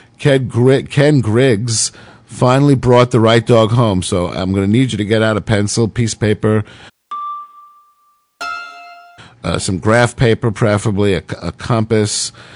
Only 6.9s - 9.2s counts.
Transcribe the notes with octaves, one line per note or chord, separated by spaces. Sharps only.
D6
F5 E6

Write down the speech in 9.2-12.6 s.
uh, some graph paper, preferably a, a compass,